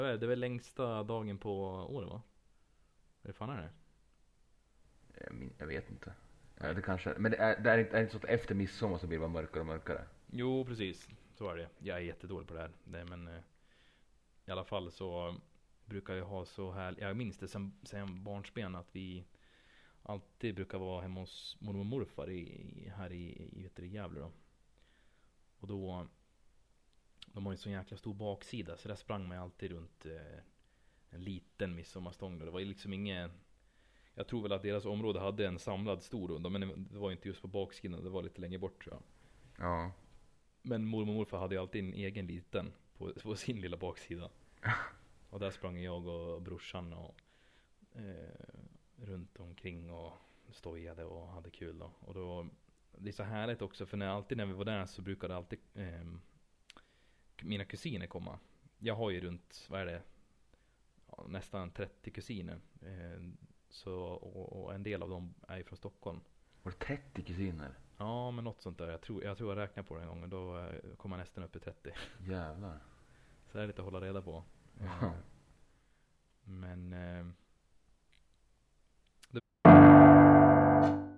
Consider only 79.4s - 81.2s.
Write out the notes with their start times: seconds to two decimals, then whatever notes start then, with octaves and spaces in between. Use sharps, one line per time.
79.65 G1 D2